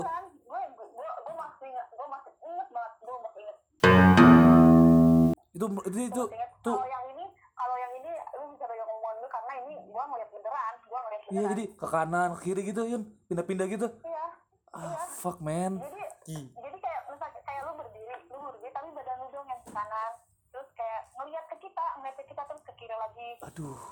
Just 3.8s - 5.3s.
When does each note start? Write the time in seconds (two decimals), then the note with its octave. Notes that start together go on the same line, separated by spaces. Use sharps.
3.84 F#2
4.17 E2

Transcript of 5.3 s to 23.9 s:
Itu itu itu Ingat, tuh kalau yang ini kalau yang ini lu bisa pegang omongan lu karena ini gua ngeliat beneran gua ngeliat Iya beneran jadi ke kanan ke kiri gitu Yun pindah-pindah gitu. iya Ah fuck man. jadi Ih. jadi kayak misalnya kayak lu berdiri lu berdiri tapi badan lu dong yang ke kanan terus kayak ngeliat ke kita ngeliat ke kita terus ke kiri lagi Aduh.